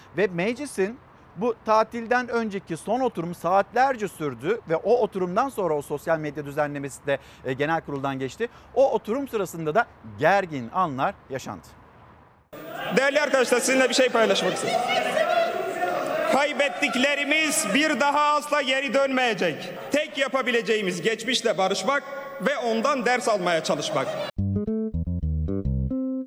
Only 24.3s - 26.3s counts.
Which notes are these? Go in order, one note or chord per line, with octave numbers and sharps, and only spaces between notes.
G2
G#3
A3
E2
F2
D#2
G2
C2
C4